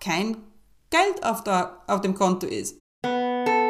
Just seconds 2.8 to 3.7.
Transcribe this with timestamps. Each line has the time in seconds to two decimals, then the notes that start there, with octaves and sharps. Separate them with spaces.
3.04 B3
3.46 A4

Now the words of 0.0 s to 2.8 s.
kein Geld auf, der, auf dem Konto ist.